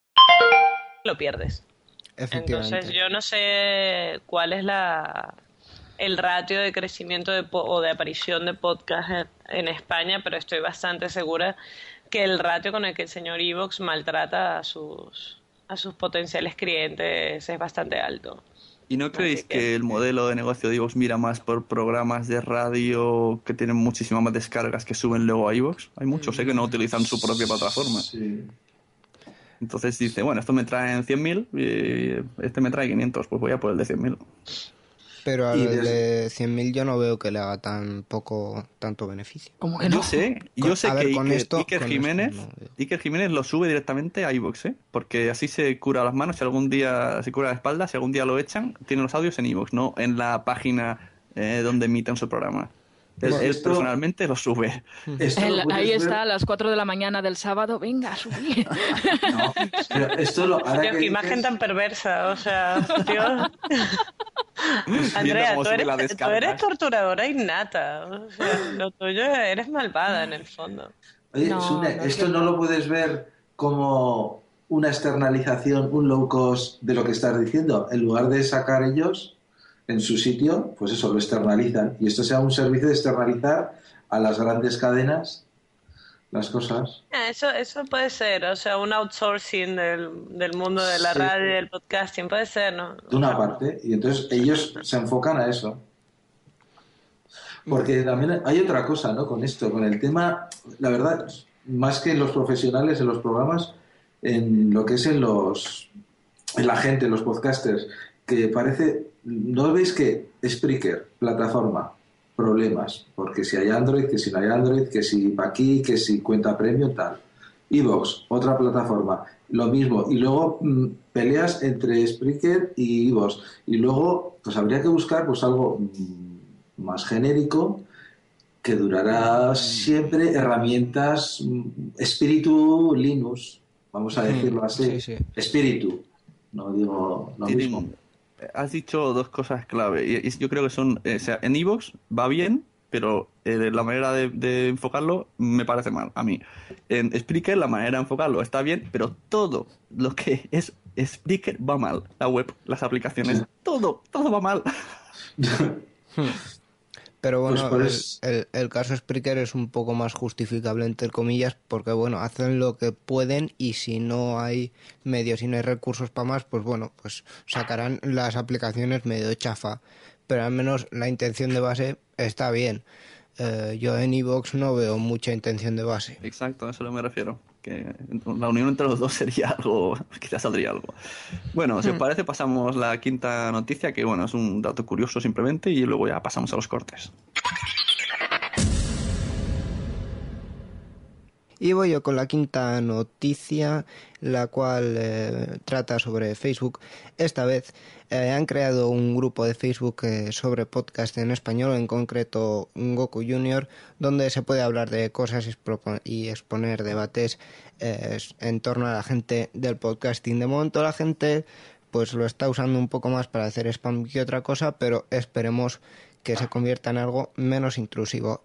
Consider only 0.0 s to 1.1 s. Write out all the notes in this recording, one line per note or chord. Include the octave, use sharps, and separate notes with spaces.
C6
F5
A#4
G5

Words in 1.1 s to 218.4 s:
lo pierdes. Efectivamente. Entonces, yo no sé cuál es la el ratio de crecimiento de po- o de aparición de podcast en, en España, pero estoy bastante segura que el ratio con el que el señor Evox maltrata a sus a sus potenciales clientes es bastante alto. ¿Y no creéis que el modelo de negocio de iVoox mira más por programas de radio que tienen muchísimas más descargas que suben luego a iVoox? Hay muchos ¿eh? que no utilizan su propia plataforma. Entonces dice, bueno, esto me trae 100.000 y este me trae 500, pues voy a por el de 100.000. Pero al de 100.000 yo no veo que le haga tan poco, tanto beneficio. Yo sé, yo Con- sé a ver, que con Iker, esto- Iker Jiménez, Iker Jiménez lo sube directamente a iVoox, ¿eh? Porque así se cura las manos, si algún día se cura la espalda, si algún día lo echan, tiene los audios en iVoox, no en la página eh, donde emiten su programa. Personalmente lo sube. El- ahí está a las 4 de la mañana del sábado, venga, a subir. Pero esto lo, ahora Tío, que qué imagen tan perversa, o sea, tío. Andrea, tú eres, tú torturadora innata. O sea, lo tuyo eres malvada en el fondo. Oye, No, Sune, no esto no lo puedes ver como una externalización, un low cost de lo que estás diciendo. En lugar de sacar ellos en su sitio, pues eso, lo externalizan. Y esto sea un servicio de externalizar a las grandes cadenas las cosas. Ah, Eso, eso puede ser, o sea, un outsourcing del, del mundo de la Sí. radio y del podcasting, puede ser, ¿no? de una parte y entonces ellos se enfocan a eso porque también hay otra cosa no con esto con el tema la verdad más que en los profesionales en los programas en lo que es en los en la gente en los podcasters que parece no veis que Spreaker plataforma problemas porque si hay Android que si no hay Android que si pa' aquí que si cuenta premium tal Evox, otra plataforma, lo mismo. Y luego mm, peleas entre Spreaker y Evox. Y luego, pues habría que buscar pues algo mm, más genérico que durará siempre herramientas mm, espíritu Linux, vamos a Mm, decirlo así. sí, sí. Espíritu, no digo lo mismo. Has dicho dos cosas clave. Y, y yo creo que son. eh, o sea, en Evox va bien, pero eh, la manera de, de enfocarlo me parece mal, a mí. En Spreaker la manera de enfocarlo está bien, pero todo lo que es Spreaker va mal. La web, las aplicaciones, todo, todo va mal. Pero bueno, Pues por el, es- el- el caso Spreaker es un poco más justificable, entre comillas, porque bueno, hacen lo que pueden y si no hay medios y no hay recursos para más, pues bueno, pues sacarán las aplicaciones medio chafa. Pero al menos la intención de base está bien. Eh, yo en Evox no veo mucha intención de base. Exacto, a eso me refiero. Que la unión entre los dos sería algo, quizás saldría algo. Bueno, si os Hmm. parece, pasamos la quinta noticia, que bueno, es un dato curioso simplemente, y luego ya pasamos a los cortes. Y voy yo con la quinta noticia, la cual eh, trata sobre Facebook. Esta vez eh, han creado un grupo de Facebook eh, sobre podcast en español, en concreto Goku Junior, donde se puede hablar de cosas y exponer debates en torno a la gente del podcasting. De momento la gente pues lo está usando un poco más para hacer spam que otra cosa, pero esperemos que se convierta en algo menos intrusivo.